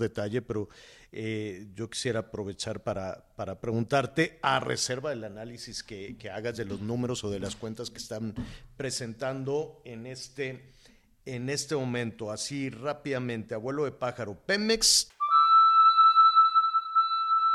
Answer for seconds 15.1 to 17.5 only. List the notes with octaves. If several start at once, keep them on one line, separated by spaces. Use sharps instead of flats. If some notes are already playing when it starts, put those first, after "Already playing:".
D6
E6
E6
E6